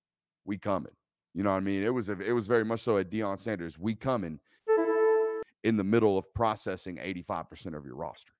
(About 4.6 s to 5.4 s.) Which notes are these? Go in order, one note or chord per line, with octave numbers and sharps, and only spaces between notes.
A4
E4
A4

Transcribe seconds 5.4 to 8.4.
in the middle of processing 85% of your roster.